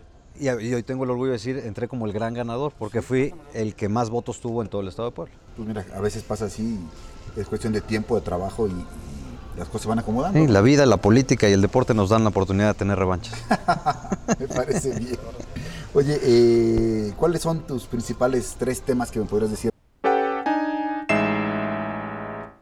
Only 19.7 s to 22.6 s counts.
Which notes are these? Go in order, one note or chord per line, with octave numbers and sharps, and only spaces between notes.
C#4 G4 A4 B4 F#5 G5
D4 D#4 G#5
A1 G#3 D#4 E5 C7 E7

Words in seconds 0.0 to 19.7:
Y, hoy tengo el orgullo de decir, entré como el gran ganador, porque fui el que más votos tuvo en todo el Estado de Puebla. Pues mira, a veces pasa así, es cuestión de tiempo, de trabajo y, las cosas se van acomodando. Sí, la vida, la política y el deporte nos dan la oportunidad de tener revanchas. me parece bien. Oye, eh, ¿cuáles son tus principales tres temas que me podrías decir?